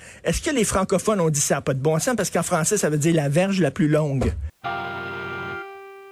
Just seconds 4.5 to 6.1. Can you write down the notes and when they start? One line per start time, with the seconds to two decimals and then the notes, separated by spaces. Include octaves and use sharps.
4.64 C2 F#2 F4 G4 F5 G5 D6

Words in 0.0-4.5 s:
Est-ce que les francophones ont dit ça pas de bon sens? Parce qu'en français, ça veut dire la verge la plus longue.